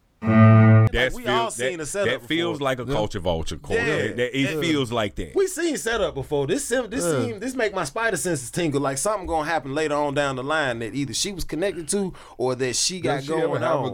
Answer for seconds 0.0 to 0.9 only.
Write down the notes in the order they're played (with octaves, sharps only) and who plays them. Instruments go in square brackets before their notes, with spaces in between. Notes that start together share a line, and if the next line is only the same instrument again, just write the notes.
[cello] A2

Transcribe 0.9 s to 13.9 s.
That's like, we all feels- seen that, a setup. That feels before. like a culture vulture. Corey. Yeah. That- that- it Yeah. feels like that. we seen setup before. This sim- this Yeah. seem this make my spider senses tingle. Like something gonna happen later on down the line that either she was connected to or that she got Does she ever going have on.